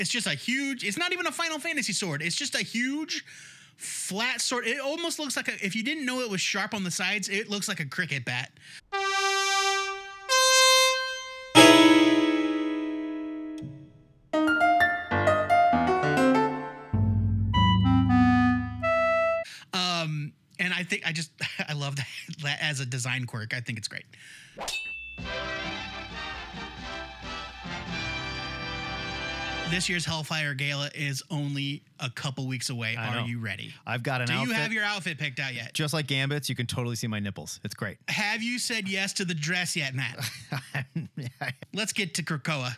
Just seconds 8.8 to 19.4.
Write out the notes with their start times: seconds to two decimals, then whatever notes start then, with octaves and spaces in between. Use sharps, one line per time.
8.94 G4
10.30 C5
11.55 D#4 E4 G#4 B4 C#5
14.33 D#4
14.47 F6
14.60 F5
14.80 A6
15.11 G1
15.27 D#5
15.50 F5
15.72 E2
15.87 F#4
16.03 D3
16.17 C4
16.35 A4
16.94 A1 G2 A3
17.54 D#2 G#2 F#3 B5
17.84 C4
18.09 B3
18.83 E5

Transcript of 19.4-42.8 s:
Um, and I think I just I love that, that as a design quirk. I think it's great. This year's Hellfire Gala is only a couple weeks away. I Are know. you ready? I've got an Do outfit. you have your outfit picked out yet? Just like Gambits, you can totally see my nipples. It's great. Have you said yes to the dress yet, Matt? Let's get to Krakoa.